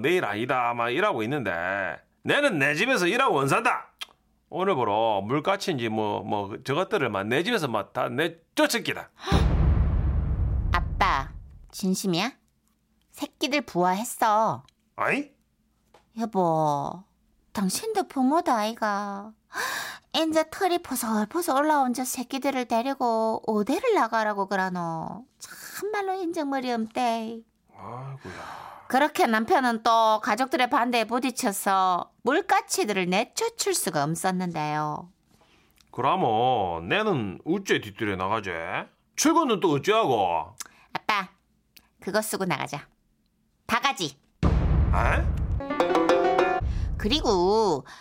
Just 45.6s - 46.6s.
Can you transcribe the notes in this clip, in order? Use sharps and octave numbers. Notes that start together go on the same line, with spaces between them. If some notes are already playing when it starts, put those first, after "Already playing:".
Already playing: C#4
D4
F3
F#4
E3
F3 G4
F#4
F#3 F4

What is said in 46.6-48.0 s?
그리고